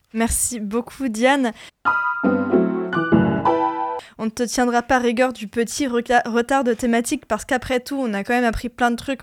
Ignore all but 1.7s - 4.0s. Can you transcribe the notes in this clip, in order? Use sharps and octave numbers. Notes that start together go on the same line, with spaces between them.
B5 D#6 F6
G2 B3 C4
F#3 A3 C4 E4 F#4
E3 D6 F#6
C2 F#2 A2 C#3 E3
E4 B4 G5 A5 B5